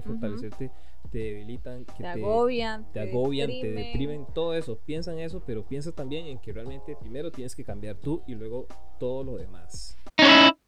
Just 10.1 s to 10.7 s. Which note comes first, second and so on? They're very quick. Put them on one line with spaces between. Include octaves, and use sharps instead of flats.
D#4 C#4 C#5 E4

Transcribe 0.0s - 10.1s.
fortalecerte uh -huh. te debilitan, que te, te agobian, te, te agobian, deprimen. te deprimen, todo eso. Piensa en eso, pero piensa también en que realmente primero tienes que cambiar tú y luego todo lo demás.